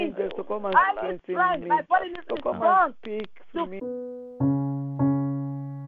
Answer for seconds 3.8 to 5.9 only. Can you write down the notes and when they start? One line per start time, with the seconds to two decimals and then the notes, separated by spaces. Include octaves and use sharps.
3.81 B3
4.40 C#3 C#4
4.99 C#3 C#4